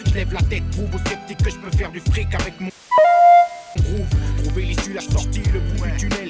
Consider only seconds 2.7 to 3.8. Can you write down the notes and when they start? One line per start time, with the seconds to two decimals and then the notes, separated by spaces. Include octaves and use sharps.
2.91 B5
2.98 D#5
3.04 F5